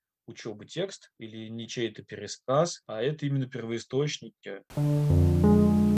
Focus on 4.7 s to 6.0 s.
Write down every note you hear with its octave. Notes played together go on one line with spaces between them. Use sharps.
D3
F2
G#3